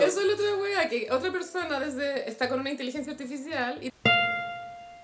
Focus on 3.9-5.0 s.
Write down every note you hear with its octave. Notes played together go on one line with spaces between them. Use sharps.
F5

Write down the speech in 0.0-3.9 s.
Eso es lo tuve wea, que otra persona desde está con una inteligencia artificial y